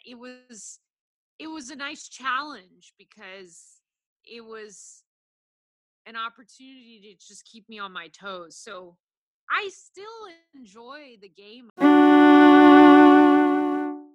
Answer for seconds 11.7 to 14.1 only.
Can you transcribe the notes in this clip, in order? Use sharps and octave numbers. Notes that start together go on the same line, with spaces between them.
D4 F#4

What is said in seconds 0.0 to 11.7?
it was it was a nice challenge because it was an opportunity to just keep me on my toes. So I still enjoy the game